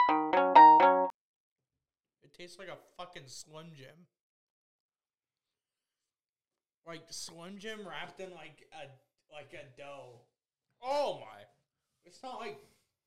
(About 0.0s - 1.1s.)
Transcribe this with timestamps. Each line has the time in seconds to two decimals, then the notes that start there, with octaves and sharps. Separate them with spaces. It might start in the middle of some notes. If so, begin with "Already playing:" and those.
Already playing: B5
0.09 D#3
0.33 F#3 C#4
0.55 D#3 A#5
0.80 F#3 C#4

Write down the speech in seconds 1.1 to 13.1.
It tastes like a fucking Slim Jim. Like Slim Jim wrapped in like a like a dough. Oh, my. It's not like